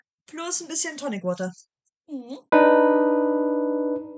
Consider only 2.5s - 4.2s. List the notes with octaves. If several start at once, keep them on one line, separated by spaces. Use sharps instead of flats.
D4 D#4 B4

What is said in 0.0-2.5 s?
Plus ein bisschen Tonic Water. Mhm.